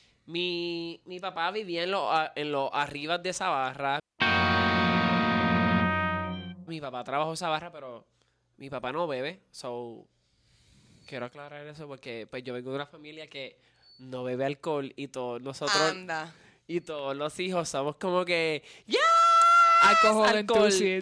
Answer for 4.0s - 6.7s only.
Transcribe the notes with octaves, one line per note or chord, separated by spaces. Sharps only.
F#2 A2 F3 F#3 A#3 D#4 F#4 G5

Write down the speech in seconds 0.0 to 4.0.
mi, mi papá vivía en los en los arribas de esa barra.